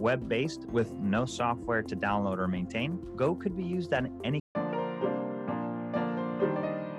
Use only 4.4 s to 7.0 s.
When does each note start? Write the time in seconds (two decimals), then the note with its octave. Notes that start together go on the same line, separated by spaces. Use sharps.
4.55 D3 F3 A#3 D4 D5
4.73 A#4
4.78 C5
5.01 C3 G3 A#3 D4 C5
5.47 A#2 F3 A#3 D4
5.94 D3 F3 A#3 D4 D5
6.17 C5
6.39 D#3 G3 D4 C5
6.56 D5
6.63 D#5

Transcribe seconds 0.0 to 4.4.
Web based with no software to download or maintain, Go could be used on any